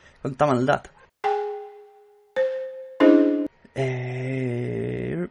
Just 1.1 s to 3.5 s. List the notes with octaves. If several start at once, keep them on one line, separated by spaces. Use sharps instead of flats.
G#4 G5 G#5
C5
C#4 D4 E4 G#4 C5 D#5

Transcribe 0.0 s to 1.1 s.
¡Cuánta maldad!